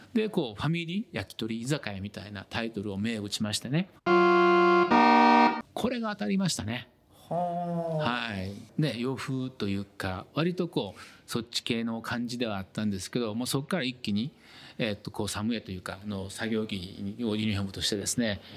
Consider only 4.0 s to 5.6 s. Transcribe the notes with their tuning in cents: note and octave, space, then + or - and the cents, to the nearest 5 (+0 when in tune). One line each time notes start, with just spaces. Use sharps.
F#3 +0 F4 +0
A#3 +30 D#4 -40 G4 -30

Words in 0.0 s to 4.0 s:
でこうファミリー焼き鳥居酒屋みたいなタイトルを銘打ちましてね。